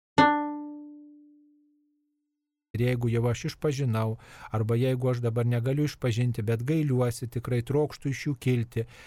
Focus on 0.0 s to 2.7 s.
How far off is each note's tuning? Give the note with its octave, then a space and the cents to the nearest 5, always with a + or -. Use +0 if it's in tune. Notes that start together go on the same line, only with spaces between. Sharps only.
D4 +10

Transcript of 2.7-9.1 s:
Ir jeigu jau aš išpažinau, arba jeigu aš dabar negaliu išpažinti, bet gailiuosi, tikrai trokštų iš jų kilti,